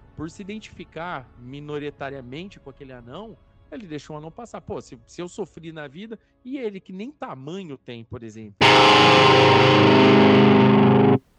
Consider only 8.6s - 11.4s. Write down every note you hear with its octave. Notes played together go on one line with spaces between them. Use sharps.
G#2 C3